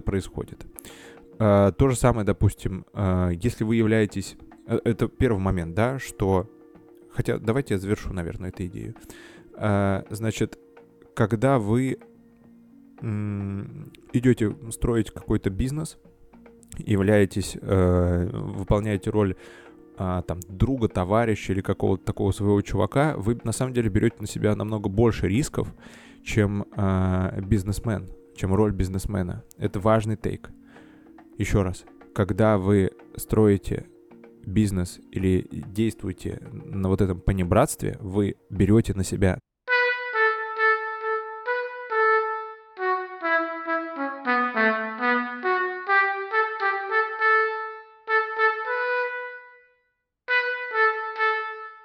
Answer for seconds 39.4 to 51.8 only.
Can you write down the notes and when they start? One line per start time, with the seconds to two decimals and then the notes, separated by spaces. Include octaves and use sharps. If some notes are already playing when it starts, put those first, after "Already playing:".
39.70 B4
40.14 A4
40.58 A4
41.03 A4
41.47 B4
41.91 A4
42.79 F#4
43.23 E4
43.67 E4
43.97 C#4
44.26 B3
44.55 A3
45.01 B3
45.44 F#4
45.88 G4
46.33 A4
46.61 G4
46.91 A4
47.20 A4
48.09 A4
48.38 A4
48.68 B4
50.30 B4
50.74 A4
51.18 A4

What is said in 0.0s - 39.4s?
происходит. Э, то же самое, допустим, э, если вы являетесь... Э, это первый момент, да, что... Хотя давайте я завершу, наверное, эту идею. Э, значит, когда вы идете строить какой-то бизнес, являетесь, э, выполняете роль а, там друга, товарища или какого-то такого своего чувака, вы на самом деле берете на себя намного больше рисков, чем а, бизнесмен, чем роль бизнесмена. Это важный тейк. Еще раз, когда вы строите бизнес или действуете на вот этом понебратстве, вы берете на себя